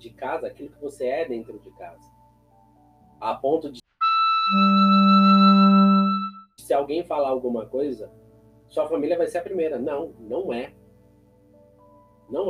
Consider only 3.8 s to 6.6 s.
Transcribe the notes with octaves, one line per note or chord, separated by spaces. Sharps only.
E6
G3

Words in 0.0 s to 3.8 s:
de casa aquilo que você é dentro de casa. A ponto de